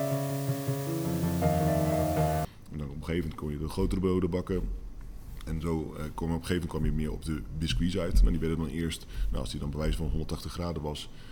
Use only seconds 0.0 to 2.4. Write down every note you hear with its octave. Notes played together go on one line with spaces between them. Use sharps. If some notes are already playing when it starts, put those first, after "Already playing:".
Already playing: C#3 D5 E5
C#3
C#3
C#3
C#3
E3
F2
F2
D#2 D#5 F5
D#3
D5 E5
D#3
E5
D#5 F5
D#2
D#2 D#5 F5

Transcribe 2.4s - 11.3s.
En dan op een gegeven moment kon je de grotere broden bakken. En zo kwam op een gegeven moment kwam je meer op de biscuits uit. Nou, die werden dan eerst, nou, als die dan bij wijze van 180 graden was,